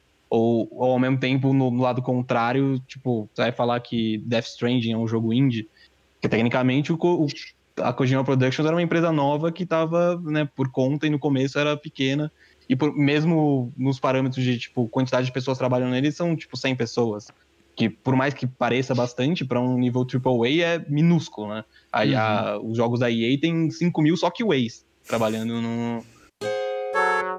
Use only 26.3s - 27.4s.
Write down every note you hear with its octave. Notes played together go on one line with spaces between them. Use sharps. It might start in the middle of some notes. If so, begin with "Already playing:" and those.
G#4 C5 F#5
F#3 A4 C#5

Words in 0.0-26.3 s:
Ou, ou ao mesmo tempo, no, no lado contrário, tipo, você vai falar que Death Stranding é um jogo indie, que tecnicamente o, o- a Kojima Productions era uma empresa nova que estava, né, por conta e no começo era pequena. E por- mesmo nos parâmetros de, tipo, quantidade de pessoas trabalhando nele, são, tipo, 100 pessoas que por mais que pareça bastante, para um nível AAA é minúsculo, né? Aí a- os jogos da EA tem 5 mil só que ways trabalhando no,